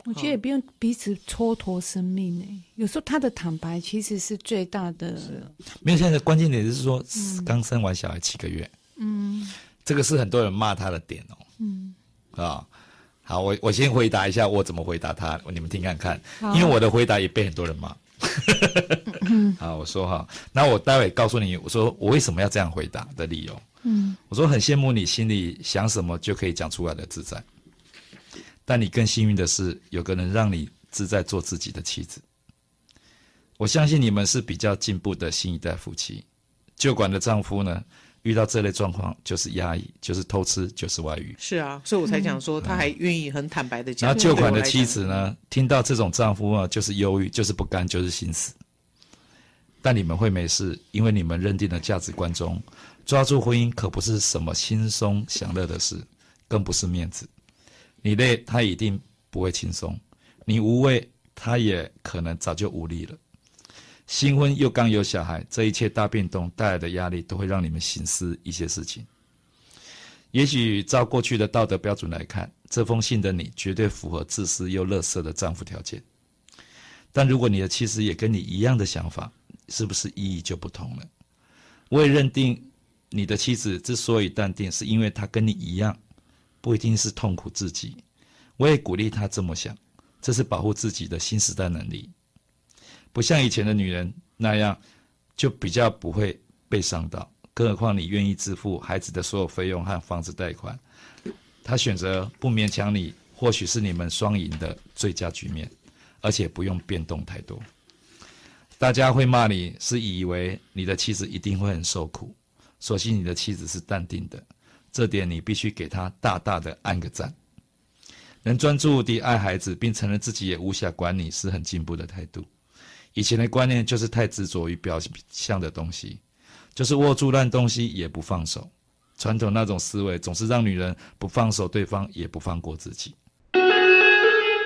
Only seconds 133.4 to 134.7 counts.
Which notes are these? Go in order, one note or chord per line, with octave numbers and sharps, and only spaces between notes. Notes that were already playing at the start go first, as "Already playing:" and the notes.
F#4
G#4
F#4
G#4
A4
G#4